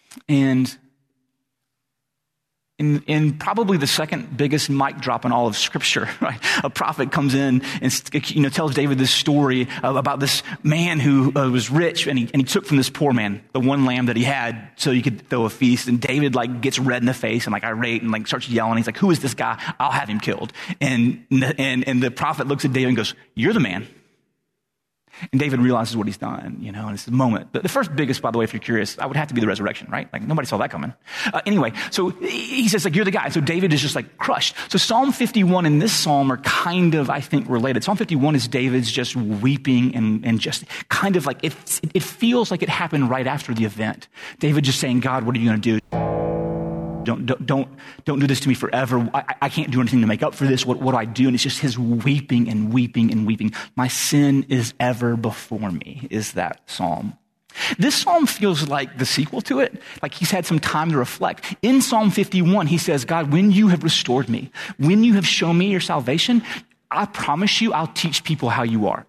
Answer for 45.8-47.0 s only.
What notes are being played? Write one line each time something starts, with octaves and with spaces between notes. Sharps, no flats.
A1 D2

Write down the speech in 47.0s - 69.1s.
Don't, don't, don't, don't do this to me forever. I, I can't do anything to make up for this. What, what do I do? And it's just his weeping and weeping and weeping. My sin is ever before me, is that psalm. This psalm feels like the sequel to it, like he's had some time to reflect. In Psalm 51, he says, God, when you have restored me, when you have shown me your salvation, I promise you, I'll teach people how you are.